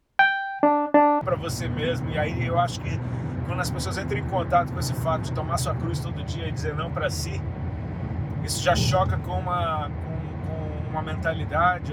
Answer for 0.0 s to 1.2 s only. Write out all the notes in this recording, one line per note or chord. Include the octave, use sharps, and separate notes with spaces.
G5
D4
D4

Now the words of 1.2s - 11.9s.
para você mesmo. E aí eu acho que quando as pessoas entram em contato com esse fato de tomar sua cruz todo dia e dizer não para si, isso já choca com uma, com, com, uma mentalidade